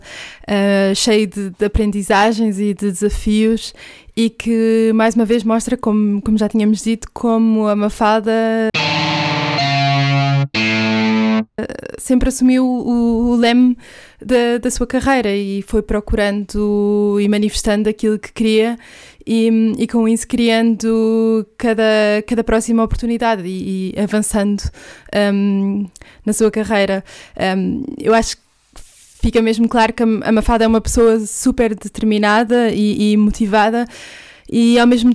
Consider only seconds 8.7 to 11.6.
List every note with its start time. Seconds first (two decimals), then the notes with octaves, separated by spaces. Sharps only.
8.75 D#3 D4
9.58 C#3 F5
10.55 A2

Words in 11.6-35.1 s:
sempre assumiu o, o leme da, da sua carreira e foi procurando e manifestando aquilo que queria e, e com isso criando cada, cada próxima oportunidade e, e avançando um, na sua carreira. Um, eu acho que fica mesmo claro que a Mafada é uma pessoa super determinada e, e motivada e ao mesmo